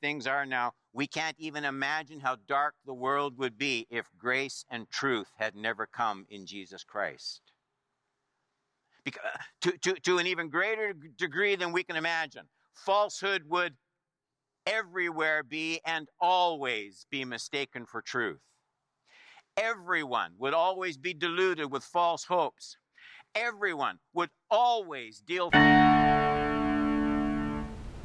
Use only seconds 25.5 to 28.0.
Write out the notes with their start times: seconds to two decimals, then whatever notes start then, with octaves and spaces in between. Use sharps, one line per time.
25.53 D3 A3 F#5 A#5 A6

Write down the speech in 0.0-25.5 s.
things are now, we can't even imagine how dark the world would be if grace and truth had never come in Jesus Christ Because, uh, to, to, to an even greater degree than we can imagine. Falsehood would everywhere be and always be mistaken for truth. Everyone would always be deluded with false hopes. Everyone would always deal